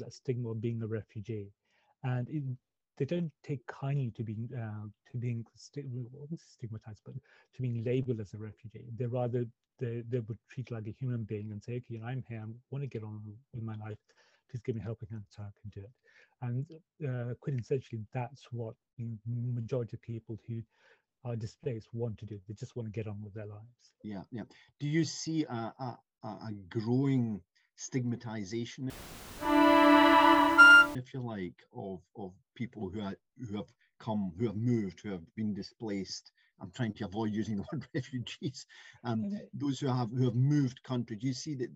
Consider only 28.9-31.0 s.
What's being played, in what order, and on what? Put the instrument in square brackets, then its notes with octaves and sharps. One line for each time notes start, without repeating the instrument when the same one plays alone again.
[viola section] D4 E4 B5
[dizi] F6